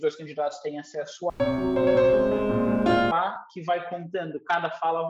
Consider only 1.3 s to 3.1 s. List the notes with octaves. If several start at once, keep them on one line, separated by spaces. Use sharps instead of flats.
C3 C#5
F#3
C3 C5
C#5
C3 C5
G#3
G#3
A#2
G#3
A#2 F4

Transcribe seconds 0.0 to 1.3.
dois candidatos têm acesso